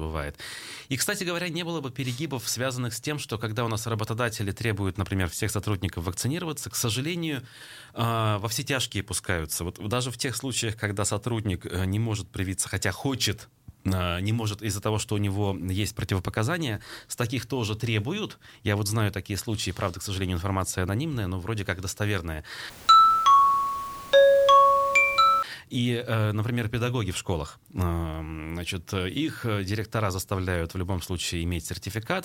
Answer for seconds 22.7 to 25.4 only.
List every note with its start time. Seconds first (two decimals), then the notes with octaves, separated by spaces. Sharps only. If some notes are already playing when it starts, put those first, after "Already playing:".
22.89 E6
23.26 C#6
24.13 C#5
24.49 C#6
24.95 D7
25.18 E6